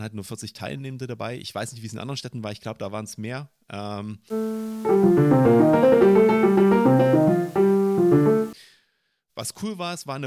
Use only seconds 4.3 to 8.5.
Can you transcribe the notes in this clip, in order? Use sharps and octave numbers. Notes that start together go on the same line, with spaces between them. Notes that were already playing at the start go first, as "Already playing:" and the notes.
Already playing: A3 A4
A4
G3 G4
F3 F4
D3 D4
C3 C4
A#2 A#3
D#3 D#4
A#3 A#4
C4 C5
A#3 A#4
G3 G4
A3 A4
A3 A4
G3 G4
G3 G4
A#3 A#4
C3 C4
C3 C4
D#3 D#4
F3 F4
G3 G4
F3 F4
D3 D4
A3 A4